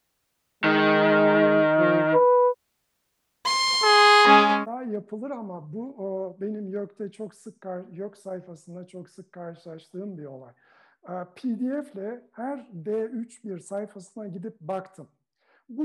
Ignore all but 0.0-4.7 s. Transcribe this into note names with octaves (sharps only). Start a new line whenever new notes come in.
D#3 G#3
F3
B4
C6
G#4
G#3 C#4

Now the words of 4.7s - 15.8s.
daha yapılır ama bu o, benim YÖK'te çok sık, YÖK sayfasında çok sık karşılaştığım bir olay. PDF ile her D3 bir sayfasına gidip baktım. Bu